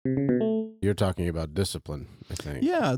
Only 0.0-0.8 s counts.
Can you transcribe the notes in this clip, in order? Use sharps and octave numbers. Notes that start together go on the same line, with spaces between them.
C3
C#3
B2
A3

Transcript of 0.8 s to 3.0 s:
you're talking about discipline, I think. Yeah,